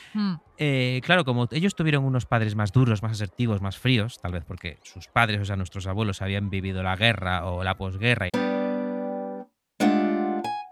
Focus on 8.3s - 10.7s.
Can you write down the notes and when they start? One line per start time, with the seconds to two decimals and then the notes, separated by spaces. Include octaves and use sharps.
8.34 G3 B3 D4 G4
9.80 G#3 A3 D4 F4 G4 F#5
10.44 G#5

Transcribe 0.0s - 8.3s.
Mm. Eh, claro, como ellos tuvieron unos padres más duros, más asertivos, más fríos, tal vez porque sus padres, o sea, nuestros abuelos, habían vivido la guerra o la posguerra y